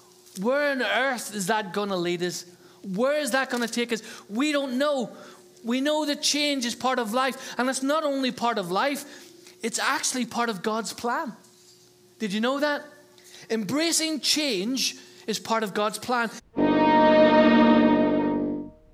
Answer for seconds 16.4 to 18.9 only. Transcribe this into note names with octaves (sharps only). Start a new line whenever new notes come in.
G1 A#3 D#4